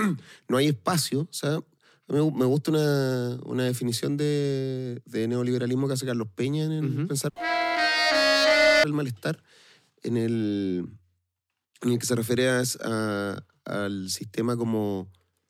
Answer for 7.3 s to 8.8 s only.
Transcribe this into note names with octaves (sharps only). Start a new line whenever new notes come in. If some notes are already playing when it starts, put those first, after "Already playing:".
E4 F5
D#4
C#4 D#5
D4